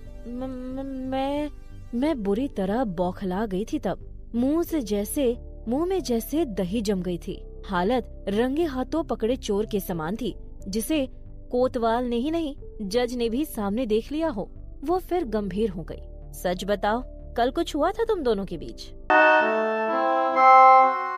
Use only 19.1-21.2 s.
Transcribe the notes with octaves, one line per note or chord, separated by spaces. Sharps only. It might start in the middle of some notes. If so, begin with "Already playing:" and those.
Already playing: D#4 F#4 A5
A3
C4 E4
C4 C6
F#4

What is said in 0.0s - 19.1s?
म, म, मैं मैं बुरी तरह बौखला गई थी तब। मुँह से जैसे, मुँह में जैसे दही जम गई थी। हालत रंगे हाथों पकड़े चोर के समान थी, जिसे कोतवाल ने ही नहीं, जज ने भी सामने देख लिया हो। वो फिर गंभीर हो गई। सच बताओ, कल कुछ हुआ था तुम दोनों के बीच?